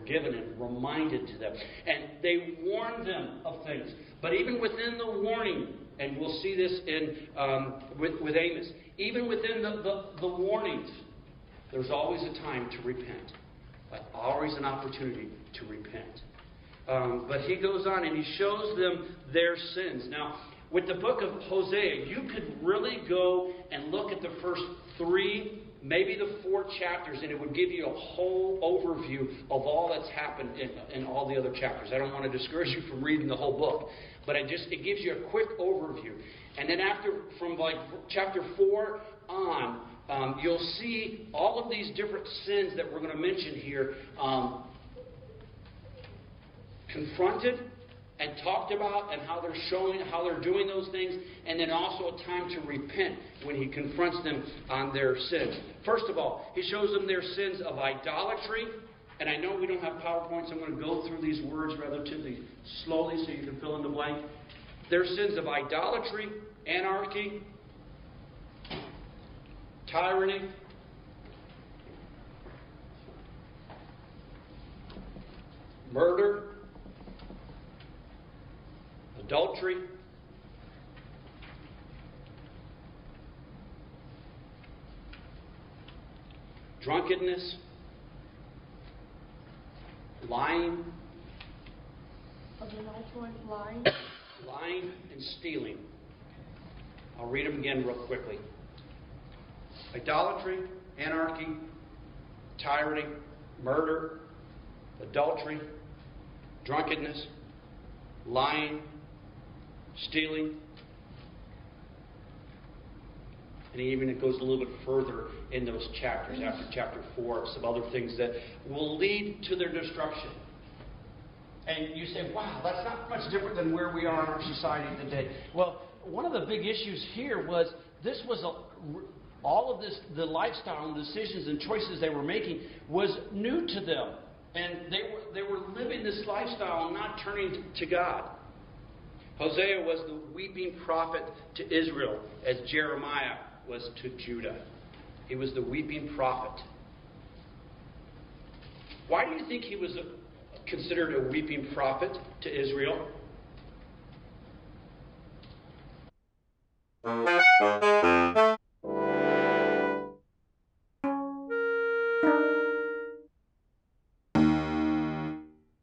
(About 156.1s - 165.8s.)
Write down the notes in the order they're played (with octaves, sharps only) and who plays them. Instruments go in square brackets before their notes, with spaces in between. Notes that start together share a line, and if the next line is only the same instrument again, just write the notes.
[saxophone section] A#2
F3
F#5
G#2
G#3
F2
A3
[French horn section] D2 D3 G3 E4 B4
[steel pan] C#4
[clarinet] A#4
[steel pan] D4 D#4
[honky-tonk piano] D#2